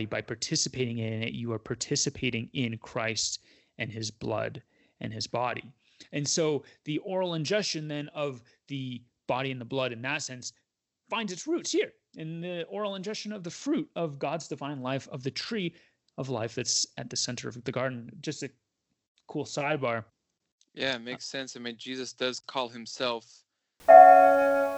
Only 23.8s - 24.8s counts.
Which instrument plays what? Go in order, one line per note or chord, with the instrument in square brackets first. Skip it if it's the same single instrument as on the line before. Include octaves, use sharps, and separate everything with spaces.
[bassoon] C#4 [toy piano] E5 F#5